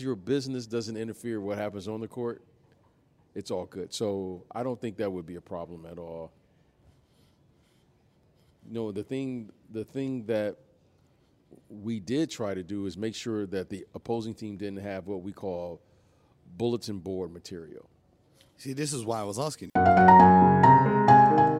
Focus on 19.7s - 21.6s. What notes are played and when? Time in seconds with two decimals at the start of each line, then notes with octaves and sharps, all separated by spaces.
19.75 F#2 F#5
19.86 F5
19.97 F#3 F#5
20.08 A#5
20.19 F#2 G#5
20.42 C#3
20.63 C3 A#5
20.86 G#3
21.07 C3 G#5
21.30 D#3
21.38 G#5